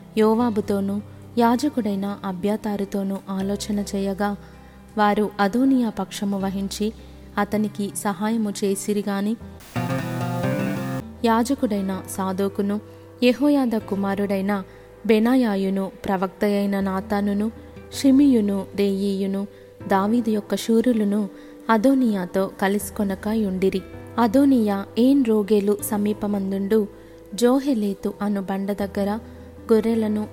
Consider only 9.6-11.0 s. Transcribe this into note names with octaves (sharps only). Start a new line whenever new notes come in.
B2 F3
C3 F3
B2 E3
F3
C3 G3
D3
C3 E3
D3
C3 F3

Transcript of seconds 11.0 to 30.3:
యాజకుడైన సాధోకును యహోయాద కుమారుడైన బెనాయాయును ప్రవక్తయైన నాతానును షిమియును రేయియును దావీదు యొక్క శూరులను అదోనియాతో కలిసికొనక యుండిరి అదోనియా ఏన్ రోగేలు సమీపమందుండు? జోహెలేతు అను బండ దగ్గర గొర్రెలను